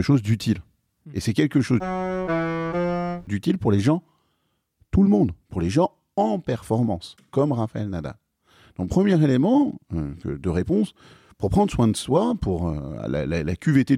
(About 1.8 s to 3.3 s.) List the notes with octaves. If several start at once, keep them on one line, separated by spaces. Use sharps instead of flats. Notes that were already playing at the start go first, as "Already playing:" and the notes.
F#3
E3
F3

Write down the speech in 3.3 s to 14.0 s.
d'utile pour les gens, tout le monde, pour les gens en performance, comme Raphaël Nadal. Donc, premier élément euh, de réponse, pour prendre soin de soi, pour euh, la, la- la QVT